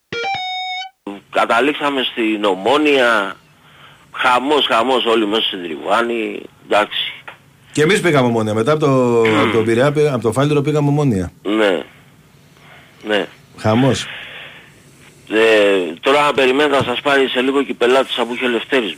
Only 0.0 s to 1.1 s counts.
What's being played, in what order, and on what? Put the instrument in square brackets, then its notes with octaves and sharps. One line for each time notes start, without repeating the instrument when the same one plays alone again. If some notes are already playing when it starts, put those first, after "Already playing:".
[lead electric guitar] A#4
G5
F#5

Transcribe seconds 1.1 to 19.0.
καταλήξαμε στην Ομόνια, χαμός, χαμός όλοι μέσα στην Τριβάνη, εντάξει, Και εμείς πήγαμε ομόνια. Μετά από το, από το Πειραιά, πήγα- από το Φάληρο πήγαμε ομόνια. ναι, ναι. Χαμός. Ε, τώρα να περιμένετε να σας πάρει σε λίγο και η πελάτησα που είχε Λευτέρης